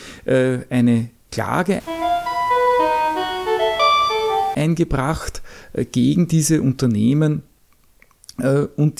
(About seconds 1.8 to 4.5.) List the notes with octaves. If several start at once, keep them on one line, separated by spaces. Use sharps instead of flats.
E4
F5
B5
B4
B4
D#4
F#4
A4
E5
D6
A4
G4